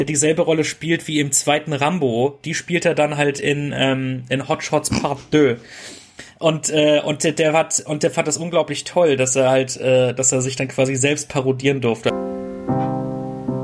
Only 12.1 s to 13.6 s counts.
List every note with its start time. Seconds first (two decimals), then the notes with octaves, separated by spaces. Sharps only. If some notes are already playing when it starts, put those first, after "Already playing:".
Already playing: G3 C4 F4
12.68 C3 D#3 G3 C4
13.48 C3 G3 C4